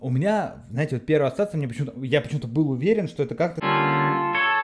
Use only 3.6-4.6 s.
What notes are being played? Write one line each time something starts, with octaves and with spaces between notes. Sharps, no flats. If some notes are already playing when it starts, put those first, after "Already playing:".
Already playing: D3 G3 A#3 C#4 F4 A4
A4 C#5